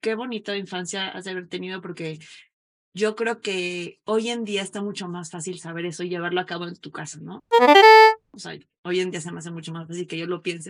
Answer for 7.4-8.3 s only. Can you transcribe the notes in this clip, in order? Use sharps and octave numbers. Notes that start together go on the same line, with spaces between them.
A#4
B3
D4
G4
A4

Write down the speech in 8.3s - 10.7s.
O sea, hoy en día se me hace mucho más fácil que yo lo piense